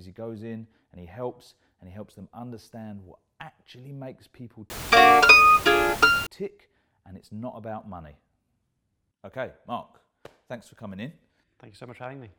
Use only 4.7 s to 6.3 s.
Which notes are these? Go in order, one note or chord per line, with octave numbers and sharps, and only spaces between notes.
A#3 D4 F#4 D6
F6
D#6
D4 F4 G#4
F6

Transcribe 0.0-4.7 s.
He goes in and he helps and he helps them understand what actually makes people